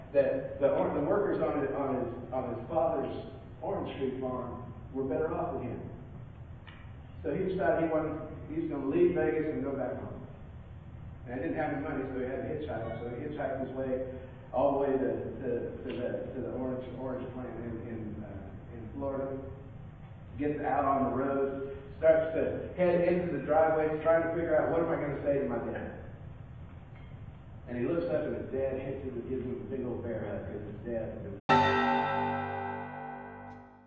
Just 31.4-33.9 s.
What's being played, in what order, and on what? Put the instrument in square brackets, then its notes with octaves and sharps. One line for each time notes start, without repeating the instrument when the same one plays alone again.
[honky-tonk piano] G1 G4 A5 E6 A#6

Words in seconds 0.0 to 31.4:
that the, the workers on his, on, his, on his father's orange Street farm were better off with him. So he decided he wanted, he was going to leave Vegas and go back home. And didn't have any money, so he had to hitchhike. So he hitchhiked his way all the way to, to, to, the, to the orange, orange plant in, in, uh, in Florida gets out on the road, starts to head into the driveway, trying to figure out what am I going to say to my dad. And he looks up and his dad hits him and gives him a big old bear hug because his dad has been